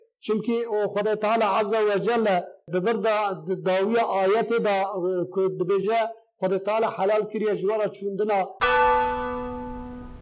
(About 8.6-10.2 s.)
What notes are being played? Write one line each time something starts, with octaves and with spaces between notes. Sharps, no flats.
B3 A5 D6 E6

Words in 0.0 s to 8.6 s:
چونکی خدا تعالی عز و جل دبردا داویه آیت دا دبجه خدا تعالی حلال کریه جوارا چوندنا